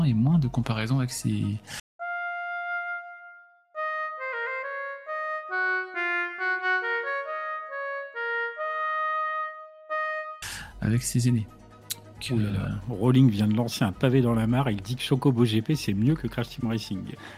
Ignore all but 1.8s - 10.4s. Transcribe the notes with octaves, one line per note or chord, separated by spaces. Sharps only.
F5
D#5
C5
A#4
C5
C#5
D#5
F#4
F4
F#4
F#4
A#4
C#5
D#5
C#5
A#4
D#5
D#5